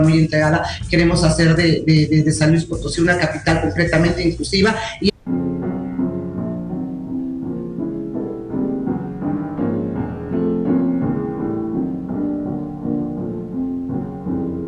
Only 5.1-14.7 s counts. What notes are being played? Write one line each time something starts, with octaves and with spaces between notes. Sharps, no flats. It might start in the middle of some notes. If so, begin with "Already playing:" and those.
F2 C#3 F3
C2 B2 F#3
F#2 C#3 F3
A#1 A#2 F3
C3 D#3 F#3
E2 C3 E3
E2 C#3 F3 A#3
C#3 E3 G#3 C#4 E4
B2 G3 B3 E4 A4
C#2 C3 D#3 G3 A#3
E2 C#3 F#3 B3
A1 G2 D#3
G#2 F3 A#3 C#4
E1 E2 B2
C3 F3 A3
C2 C3 F3 A#3 C#4
D#2 C#3 E3 G#3
A2 E3 G3
F2 C3 D#3 F#3
B1 B2 G3 A#3 D4
D#2 D3 F#3 A#3
D#2 D3 F3 A#3 D4
B1 A#2 F3 A3
F2 C3 F3
D#2 C#3 F#3
F#1 F2 C#3 E3 G3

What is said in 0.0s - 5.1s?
muy entregada, queremos hacer de, de, de, San Luis Potosí una capital completamente inclusiva y